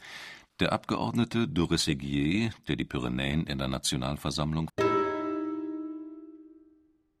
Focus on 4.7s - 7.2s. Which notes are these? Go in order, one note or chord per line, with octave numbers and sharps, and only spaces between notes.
D#4 E4 G4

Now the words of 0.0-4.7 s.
Der Abgeordnete Duresseguier, der die Pyrenäen in der Nationalversammlung